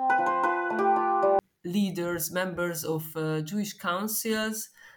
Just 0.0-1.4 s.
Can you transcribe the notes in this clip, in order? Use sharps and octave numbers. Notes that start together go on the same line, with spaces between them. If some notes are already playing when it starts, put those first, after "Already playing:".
Already playing: C4
B4
F3
C5
F3 B4
A3
G4
F4
G3